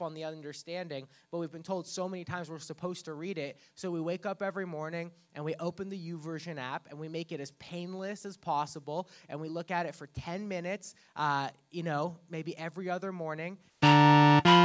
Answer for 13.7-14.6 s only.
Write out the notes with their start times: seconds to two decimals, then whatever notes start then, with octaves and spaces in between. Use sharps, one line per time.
13.82 D3 A#5
14.45 F3 B5